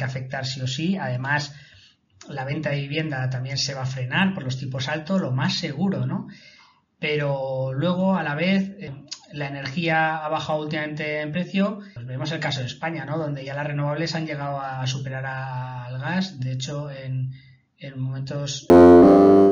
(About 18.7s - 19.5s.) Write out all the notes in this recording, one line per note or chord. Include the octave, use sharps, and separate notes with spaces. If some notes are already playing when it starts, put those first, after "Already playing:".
Already playing: F2
G2